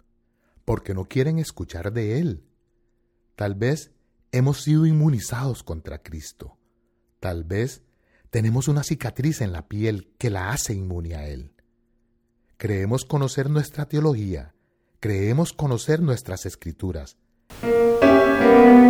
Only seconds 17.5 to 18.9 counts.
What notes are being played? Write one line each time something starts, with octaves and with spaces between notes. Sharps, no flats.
A#3
C#4 G4 C#5 E5
A#3 B3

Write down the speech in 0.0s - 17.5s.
Porque no quieren escuchar de Él. Tal vez hemos sido inmunizados contra Cristo. Tal vez tenemos una cicatriz en la piel que la hace inmune a Él. Creemos conocer nuestra teología, creemos conocer nuestras escrituras,